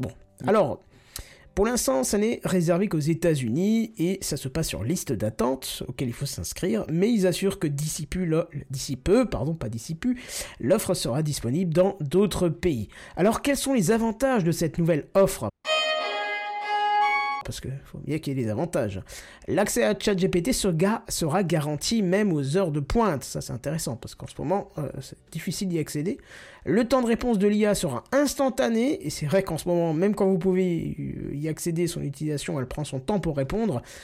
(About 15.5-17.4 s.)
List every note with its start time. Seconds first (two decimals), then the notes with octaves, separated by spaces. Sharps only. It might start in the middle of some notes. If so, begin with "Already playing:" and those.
15.65 D#5 F5
16.00 G#4
16.61 G#4
17.00 C#6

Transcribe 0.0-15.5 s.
Bon, alors Pour l'instant, ça n'est réservé qu'aux États-Unis et ça se passe sur liste d'attente auquel il faut s'inscrire, mais ils assurent que d'ici peu, pardon, pas d'ici peu, l'offre sera disponible dans d'autres pays. Alors, quels sont les avantages de cette nouvelle offre?